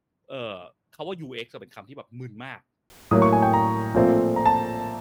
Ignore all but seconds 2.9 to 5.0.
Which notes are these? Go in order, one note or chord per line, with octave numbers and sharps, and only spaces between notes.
A2 F#3 A#3 D#6
C#6
G#5
G5
A#5
A#2 F3 A3 C4
A#5
A5